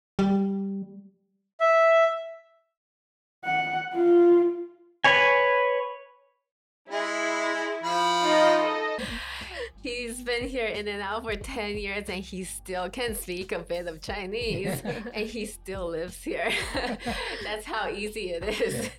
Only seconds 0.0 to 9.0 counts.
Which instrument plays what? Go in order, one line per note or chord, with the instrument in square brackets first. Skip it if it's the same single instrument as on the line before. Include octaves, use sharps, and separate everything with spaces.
[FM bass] G3
[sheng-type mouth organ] E5
[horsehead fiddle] F#5
F4
[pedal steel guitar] B4 C#5 G#5
[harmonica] G#3 [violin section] E4
[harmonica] F3 B5
[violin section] D#4 F4 D#5
A4 D#5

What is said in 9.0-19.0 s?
He's been here in and out for 10 years and he still can speak a bit of Chinese and he still lives here. that's how easy it is.